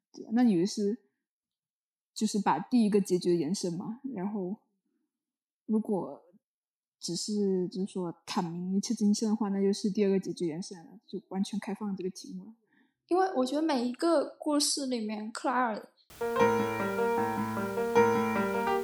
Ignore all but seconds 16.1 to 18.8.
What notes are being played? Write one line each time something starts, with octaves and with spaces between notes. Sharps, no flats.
A#3
C5
A2 A#4
A2
G3
A#3
A2
A2
G3
A#3
A2 A#4
A2
G3
A#3
G4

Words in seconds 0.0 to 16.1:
那以为是。就是把第一个结局延伸嘛，然后如果只是就是说坦明一切真相的话，那就是第二个结局延伸了，就完全开放这个题目了。因为我觉得每一个故事里面，克莱尔